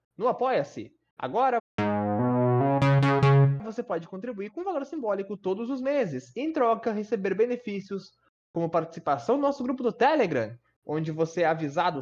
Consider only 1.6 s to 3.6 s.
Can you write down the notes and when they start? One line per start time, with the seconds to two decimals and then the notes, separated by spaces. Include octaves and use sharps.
1.78 G#2
2.19 B2
2.60 C#3
2.82 C#3
3.02 C#3
3.23 C#3